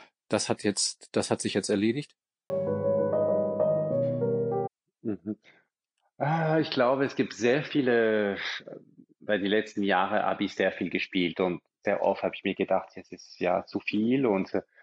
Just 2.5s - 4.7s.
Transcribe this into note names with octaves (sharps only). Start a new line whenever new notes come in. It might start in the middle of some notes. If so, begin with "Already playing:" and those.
Already playing: G#2 D#3 G3 C#5
G#2 B4
C#5
G#2 B4
D#5
G3 D#5
D#3 D#5
B2 C#5
G3 A#4
G4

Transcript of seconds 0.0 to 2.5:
das hat jetzt, das hat sich jetzt erledigt.